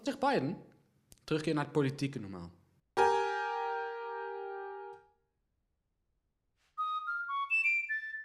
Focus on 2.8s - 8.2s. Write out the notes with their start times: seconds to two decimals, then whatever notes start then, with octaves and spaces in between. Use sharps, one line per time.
2.97 G4 A#4 G#5
6.78 D#6
7.07 F6
7.28 C#6
7.50 E7
7.64 D7
7.89 A6